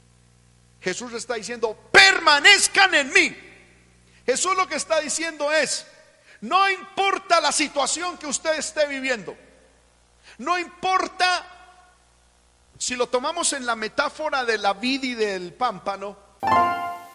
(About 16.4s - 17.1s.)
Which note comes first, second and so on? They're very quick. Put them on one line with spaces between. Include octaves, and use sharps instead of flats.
G5 A5 C6 F5